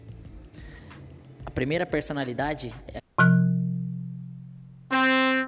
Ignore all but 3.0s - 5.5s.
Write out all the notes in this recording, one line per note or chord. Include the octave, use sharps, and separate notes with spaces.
C3 F3 F#6
C4